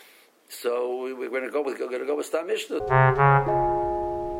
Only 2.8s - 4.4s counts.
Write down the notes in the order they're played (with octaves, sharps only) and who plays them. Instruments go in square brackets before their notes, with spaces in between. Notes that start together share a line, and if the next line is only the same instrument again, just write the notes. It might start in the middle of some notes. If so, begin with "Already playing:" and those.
Already playing: [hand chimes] G#4 C5 F#5
[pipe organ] C3
C#3
[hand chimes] F4 G#4 D#5 G#5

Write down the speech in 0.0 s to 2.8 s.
So we, we're going to go with going to go with Stam Mishnah.